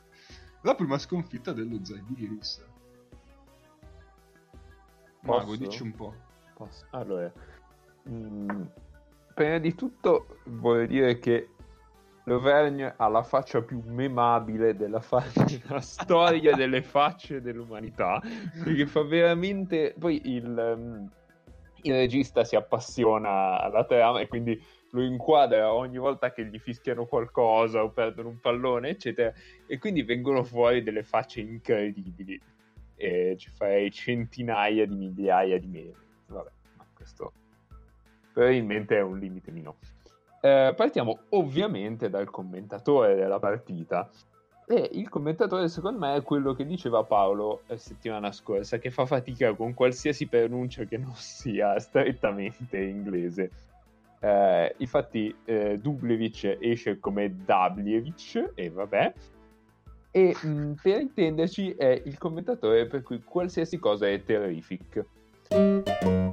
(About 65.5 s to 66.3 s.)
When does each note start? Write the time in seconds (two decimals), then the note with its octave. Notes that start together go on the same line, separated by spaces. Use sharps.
65.51 G3 G4 D#5
65.86 D5 D#5 F5
66.02 F#2 A#4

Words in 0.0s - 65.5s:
la prima sconfitta dello Zaghiris. Mago, dici un po'. Posso? Allora, mm, prima di tutto voglio dire che l'Auvergne ha la faccia più memabile della, fa- della storia delle facce dell'umanità, perché fa veramente... Poi il, um, il regista si appassiona alla trama e quindi lo inquadra ogni volta che gli fischiano qualcosa o perdono un pallone, eccetera, e quindi vengono fuori delle facce incredibili. E ci farei centinaia di migliaia di meme. Vabbè, ma questo probabilmente è un limite mio. Eh, partiamo ovviamente dal commentatore della partita. E il commentatore, secondo me, è quello che diceva Paolo la settimana scorsa, che fa fatica con qualsiasi pronuncia che non sia strettamente inglese. Eh, infatti eh, Dublevic esce come Dabljevic e vabbè. E mh, mm, per intenderci è il commentatore per cui qualsiasi cosa è terrific.